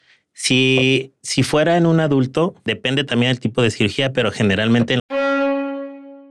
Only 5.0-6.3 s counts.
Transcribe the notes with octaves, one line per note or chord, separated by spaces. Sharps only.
C#4